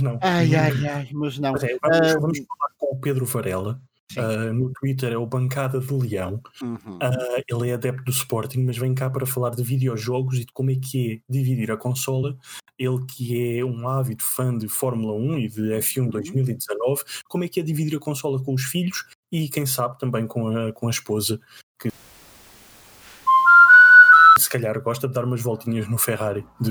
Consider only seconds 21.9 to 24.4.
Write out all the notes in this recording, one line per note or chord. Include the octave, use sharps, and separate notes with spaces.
C6
F6
F#6
E6